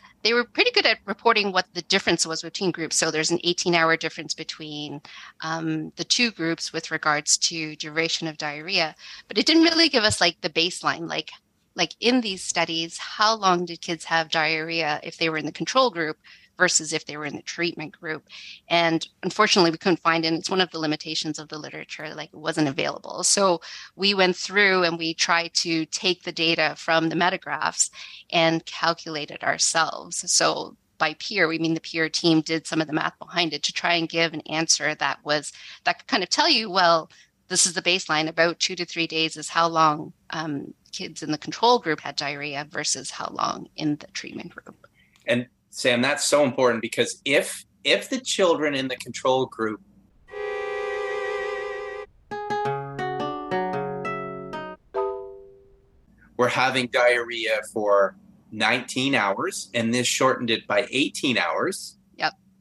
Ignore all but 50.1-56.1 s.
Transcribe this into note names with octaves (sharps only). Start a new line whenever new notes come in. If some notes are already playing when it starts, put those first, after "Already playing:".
G4 G#4 B4 C5
G#4
G#4
C#3
F#4
D4
F#3
C#3
E5
D#4
G4 B4 E5 A5 B5 D#6